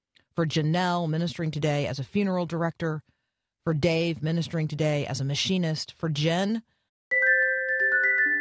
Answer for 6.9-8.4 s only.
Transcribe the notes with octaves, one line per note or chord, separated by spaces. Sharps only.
C5 B6
G6
A6
C5
G6
C5
A6
G4 A6
F#6
G4 B6
A6
D4